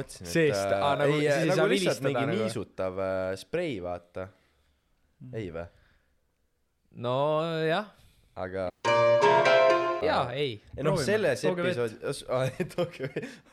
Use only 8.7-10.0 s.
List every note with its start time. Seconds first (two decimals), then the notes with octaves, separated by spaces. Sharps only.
8.85 A#2 D5
9.22 C#3 F3 A3 A#3
9.45 F4 C5 E5 G5
9.70 F4